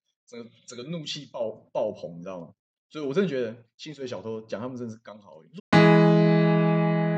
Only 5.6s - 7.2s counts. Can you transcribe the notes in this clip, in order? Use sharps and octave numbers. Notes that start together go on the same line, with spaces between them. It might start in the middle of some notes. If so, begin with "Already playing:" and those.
E3 G#3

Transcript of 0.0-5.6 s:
整个整个怒气爆爆棚，你知道吗？所以，我真的觉得薪水小偷讲他们真的是刚好而已。